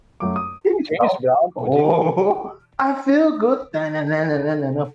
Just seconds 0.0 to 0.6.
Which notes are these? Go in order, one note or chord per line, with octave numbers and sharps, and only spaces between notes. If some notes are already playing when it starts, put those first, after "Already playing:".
F#2 F#3 A3 D6
D#6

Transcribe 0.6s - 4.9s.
James Brown. James Brown, pô, Oh, I feel good. Tananana.